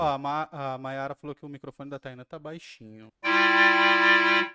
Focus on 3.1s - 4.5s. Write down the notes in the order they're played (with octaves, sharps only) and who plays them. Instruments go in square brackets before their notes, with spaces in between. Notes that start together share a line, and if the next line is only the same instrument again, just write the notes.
[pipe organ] G3 E4 F4 D5 G5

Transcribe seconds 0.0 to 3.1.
Ó, a, Ma a Mayara falou que o microfone da Taina tá baixinho.